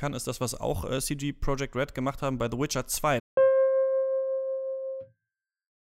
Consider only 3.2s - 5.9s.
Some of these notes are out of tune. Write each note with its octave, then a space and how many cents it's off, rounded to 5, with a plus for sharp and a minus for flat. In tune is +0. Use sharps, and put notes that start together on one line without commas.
C5 +25